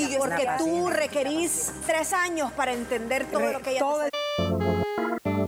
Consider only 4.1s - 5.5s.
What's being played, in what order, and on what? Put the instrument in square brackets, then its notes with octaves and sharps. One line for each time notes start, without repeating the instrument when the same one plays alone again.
[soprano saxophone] D5
[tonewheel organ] F#2 F3 A3
[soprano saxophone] G#4
[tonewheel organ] A#3 E4 F4
[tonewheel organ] G2 G3 A3 [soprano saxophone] D4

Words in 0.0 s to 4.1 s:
Y porque tú requerís tres años para entender todo Re- lo que ella todo te